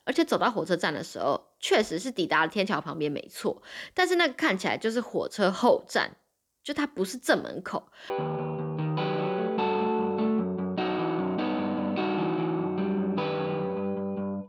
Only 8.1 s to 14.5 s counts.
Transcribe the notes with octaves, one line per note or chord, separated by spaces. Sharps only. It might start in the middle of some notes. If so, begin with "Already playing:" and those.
Already playing: G4 B4
D#2
D#2
D#2
D#3
F#3 G4 B4
F#3
A3
G2 F#4 A4
A3
G2
A3
F#2
F#2
F#2 D#4 F#4
E3
F#2
G2 B3 D#4
G2
G2
G2 D#4 F#4
E3
E3
F#2
G3
F#2
D#3 G4 B4
F#2
F#2
G2
G2
G2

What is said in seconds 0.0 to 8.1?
而且走到火车站的时候，确实是抵达了天桥旁边，没错。但是那个看起来就是火车后站，就它不是正门口。